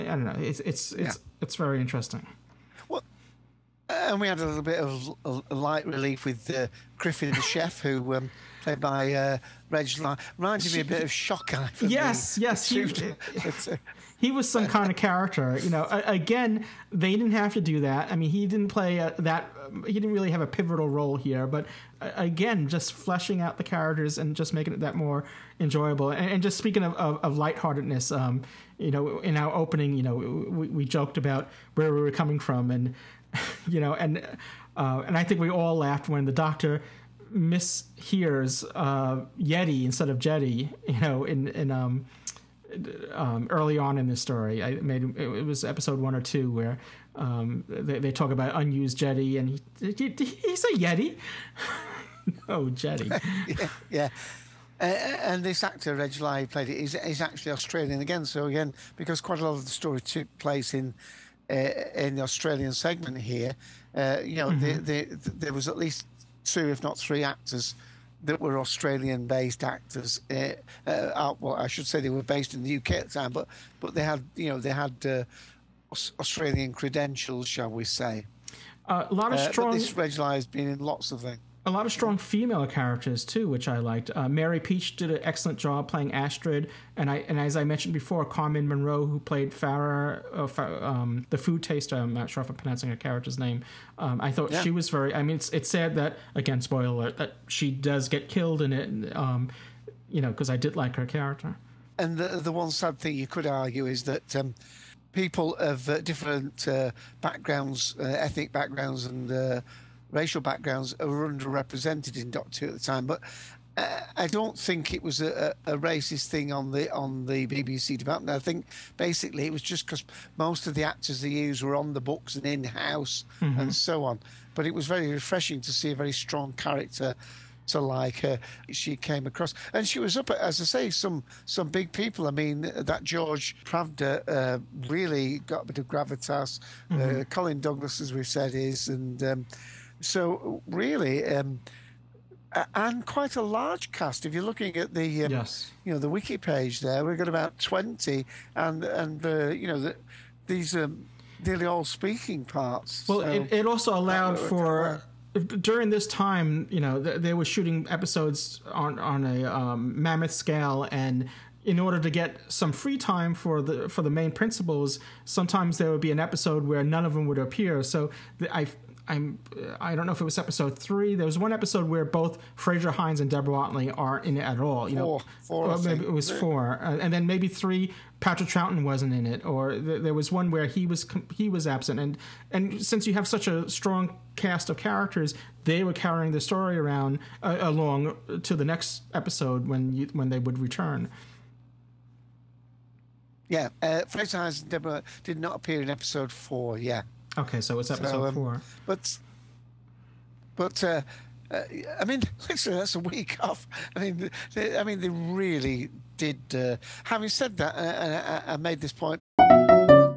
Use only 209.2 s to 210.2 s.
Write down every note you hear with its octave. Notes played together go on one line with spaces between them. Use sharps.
F#5
B2 E5
F#3 E5
C#3 D5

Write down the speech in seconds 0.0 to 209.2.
don't know. It's it's it's it's very interesting. Well, And we had a little bit of a, light relief with uh, Griffin the chef, who um, played by uh, Reg reminded me a bit of Shockeye. from Yes, the- yes, the he- two- it's, uh, He was some kind of character, you know. Again, they didn't have to do that. I mean, he didn't play a, that. He didn't really have a pivotal role here, but uh, again, just fleshing out the characters and just making it that more enjoyable. And, and just speaking of, of, of lightheartedness, um, you know, in our opening, you know, we, we joked about where we were coming from, and you know, and uh, and I think we all laughed when the Doctor mishears uh, Yeti instead of Jetty. You know, in in um, um, early on in the story, I made it was episode one or two where um, they, they talk about unused Jetty, and he, he he's a Yeti. no Jetty. yeah, yeah. Uh, and this actor, Reg Lye, played it, is, he's, actually Australian again. So again, because quite a lot of the story took place in uh, in the Australian segment here, uh, you know, Mm-hmm. the, the, there was at least two, if not three, actors that were Australian-based actors. Uh, uh, well, I should say they were based in the UK at the time, but but they had you know they had uh, Australian credentials, shall we say? Uh, a lot of strong. But this Reg has been in lots of things. A lot of strong female characters too, which I liked. Uh, Mary Peach did an excellent job playing Astrid, and I and as I mentioned before, Carmen Munroe, who played Farah, uh, um, the food taster. I'm not sure if I'm pronouncing her character's name. Um, I thought Yeah. she was very. I mean, it's it's sad that again, spoiler alert, that she does get killed in it. Um, you know, because I did like her character. And the the one sad thing you could argue is that um, people of uh, different uh, backgrounds, uh, ethnic backgrounds, and uh, racial backgrounds are underrepresented in Doctor Who at the time. But uh, I don't think it was a, a racist thing on the on the BBC department. I think basically it was just because most of the actors they used were on the books and in house Mhm. and so on. But it was very refreshing to see a very strong character to like her. She came across, and she was up at, as I say, some some big people. I mean, that George Pravda uh, really got a bit of gravitas. Uh, Mhm. Colin Douglas, as we've said, is, and um, so really. Um, and quite a large cast. If you're looking at the um, Yes. you know the wiki page there, we've got about twenty, and and uh, you know the, these are nearly all speaking parts. Well, So- it, it also allowed for during this time, you know, th- they were shooting episodes on on a um, mammoth scale, and in order to get some free time for the for the main principals, sometimes there would be an episode where none of them would appear. So I. I'm. I don't know if it was episode three. There was one episode where both Frazer Hines and Deborah Watling aren't in it at all. You know, Four. Four, Well, maybe it was four, uh, and then maybe three. Patrick Troughton wasn't in it, or th- there was one where he was com- he was absent. And and since you have such a strong cast of characters, they were carrying the story around uh, along to the next episode when you when they would return. yeah, uh, Frazer Hines and Deborah did not appear in episode four. Yeah. Okay, so it's episode So, um, four. But, but uh, uh, I mean, literally, that's a week off. I mean, they, I mean, they really did. Uh, having said that, uh, and I, I made this point